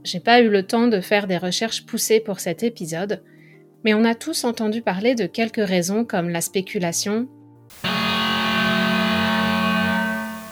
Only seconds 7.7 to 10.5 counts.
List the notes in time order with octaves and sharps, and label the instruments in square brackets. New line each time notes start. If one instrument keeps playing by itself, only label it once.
[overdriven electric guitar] F#3 G#4 [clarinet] A3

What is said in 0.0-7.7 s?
J'ai pas eu le temps de faire des recherches poussées pour cet épisode, mais on a tous entendu parler de quelques raisons comme la spéculation,